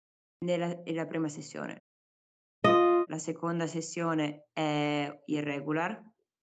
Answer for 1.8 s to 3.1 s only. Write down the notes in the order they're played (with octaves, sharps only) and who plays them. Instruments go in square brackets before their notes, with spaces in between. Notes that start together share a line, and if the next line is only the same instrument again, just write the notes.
[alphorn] F4 [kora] D#5